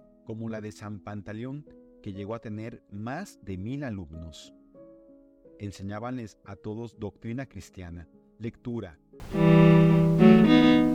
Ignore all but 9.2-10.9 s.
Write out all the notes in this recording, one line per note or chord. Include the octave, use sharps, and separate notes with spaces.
E3 G3
F#3 A3
B3 D#4